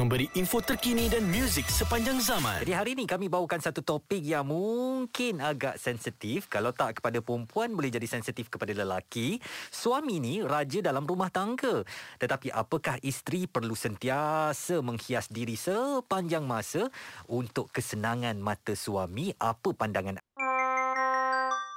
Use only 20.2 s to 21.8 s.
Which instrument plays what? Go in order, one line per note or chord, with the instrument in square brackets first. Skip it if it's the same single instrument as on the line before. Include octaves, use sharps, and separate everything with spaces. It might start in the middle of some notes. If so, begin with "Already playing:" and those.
[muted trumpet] C4 [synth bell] D7
[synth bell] C7
C7
[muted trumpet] C4 [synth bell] A#6
[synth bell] A#6
G6
D6